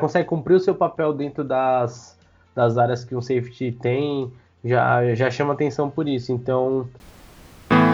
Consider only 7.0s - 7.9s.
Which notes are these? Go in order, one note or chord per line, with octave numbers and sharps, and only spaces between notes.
A2 E3 B3